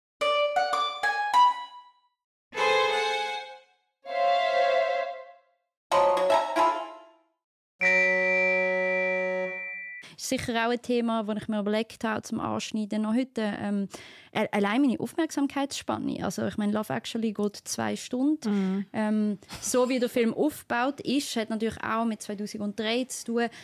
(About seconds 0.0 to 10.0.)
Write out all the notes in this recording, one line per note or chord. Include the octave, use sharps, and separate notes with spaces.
D5
F#5
D6
G#5
B5
G#4 A4 B4 C5 G#5
C5 F#5 G#5
C5 C#5 E5 F5
F3 F#3 D#5 C6
F#3
E5 G#5 A#5
E4 F4 G#4 A4
F#3 A#6 B6 D7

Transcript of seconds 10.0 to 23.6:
Ist sicher auch ein Thema, das ich mir überlegt habe zum Anschneiden noch heute. Ähm, allein meine Aufmerksamkeitsspanne. Also ich meine, Love Actually geht zwei Stunden. Ähm, so wie der Film aufgebaut ist, hat natürlich auch mit 2003 zu tun,